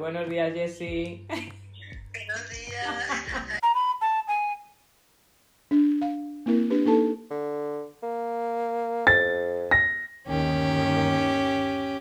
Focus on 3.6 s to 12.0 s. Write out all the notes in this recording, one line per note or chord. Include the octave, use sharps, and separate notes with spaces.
A#5
B5
A5
G#5
D4
F5
A#3 C4 E4 A#4
D4 G4 B4
A#3 D#4 A4 A5
D3
A#3
F2 A6
A#6
G1 D#2 D#3 C#4 G4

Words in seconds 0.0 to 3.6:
Buenos días, Jessie. Buenos días.